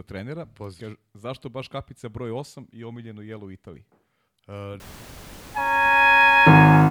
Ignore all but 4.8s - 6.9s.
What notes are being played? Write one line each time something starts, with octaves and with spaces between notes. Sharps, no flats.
C#4 G#5 A#5
G#1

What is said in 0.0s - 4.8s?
trenera. Pozdrav. Kaže, zašto baš kapica broj 8 i omiljeno jelo u Italiji? Uh,